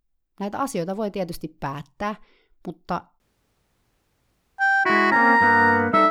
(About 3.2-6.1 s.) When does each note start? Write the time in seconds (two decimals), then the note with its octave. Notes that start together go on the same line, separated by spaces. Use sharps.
4.60 G5
4.85 G#3 E4 F#4
5.12 A#3 C4 C#4 A#5
5.41 G2 A#3 B3
5.93 G3 D#4 A4 E5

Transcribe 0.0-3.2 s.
Näitä asioita voi tietysti päättää, mutta